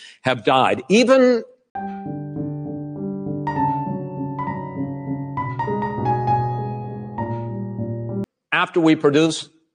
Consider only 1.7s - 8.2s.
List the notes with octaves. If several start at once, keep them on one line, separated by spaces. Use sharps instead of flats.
G3 G5
D3
D3
D3
G3
D3
A#5
C#3 A5
F#3
C#3
B5
F#3 A#5
C#3
C#3
B2 B5
A#5
G#3
A#5
B2
G#5
B2 G#5
G#3
G#3
A#2 A#5
G3
A#2
G3